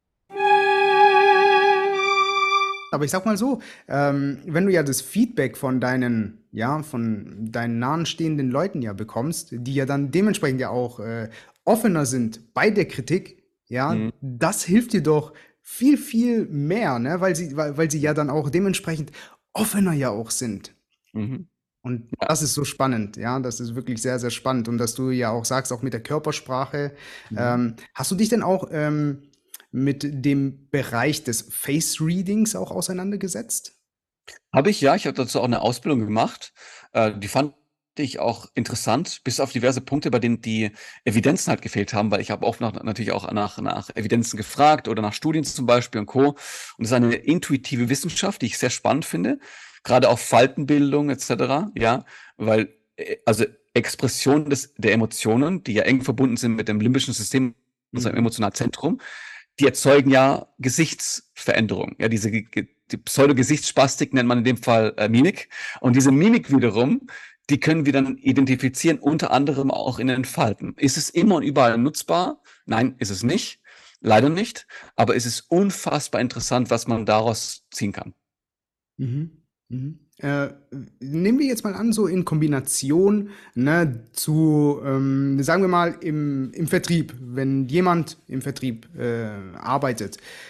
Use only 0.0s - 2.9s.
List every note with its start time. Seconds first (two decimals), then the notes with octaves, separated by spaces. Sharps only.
0.35 G4 G#5
1.91 D6